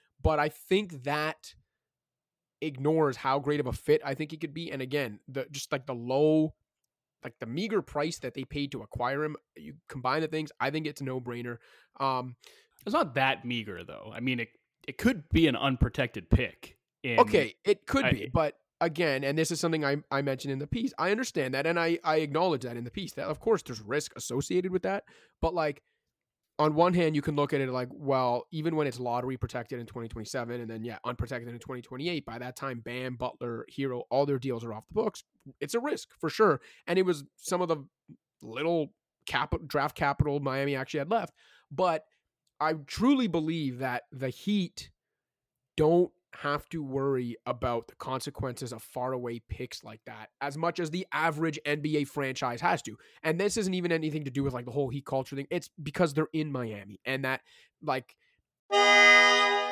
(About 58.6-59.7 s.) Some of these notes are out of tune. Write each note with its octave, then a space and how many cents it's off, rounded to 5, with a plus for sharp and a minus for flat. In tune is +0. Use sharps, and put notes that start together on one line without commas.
B3 +0 G#4 -30 D#5 +0